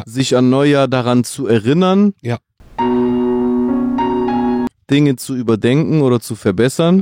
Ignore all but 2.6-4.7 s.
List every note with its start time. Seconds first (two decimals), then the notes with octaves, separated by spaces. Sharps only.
2.79 B2 A#5
3.08 B2
3.39 B2
3.68 C#4
3.98 B2 A#5
4.28 B2 G#5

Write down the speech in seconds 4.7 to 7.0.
Dinge zu überdenken oder zu verbessern.